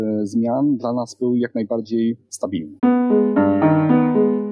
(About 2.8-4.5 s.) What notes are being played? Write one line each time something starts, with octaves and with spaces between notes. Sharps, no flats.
B3
G#3
G2
D#3
B3
G#3